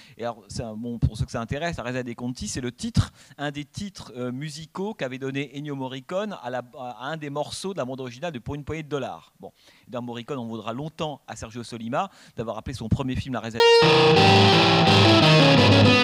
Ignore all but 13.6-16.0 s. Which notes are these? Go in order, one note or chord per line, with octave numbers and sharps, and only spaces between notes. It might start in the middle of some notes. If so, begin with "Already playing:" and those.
Already playing: A#4
E3
G#2 G4
E3
G#2 G4
E4
D#3 D#4
C#4
G#2 B3
C#4
B3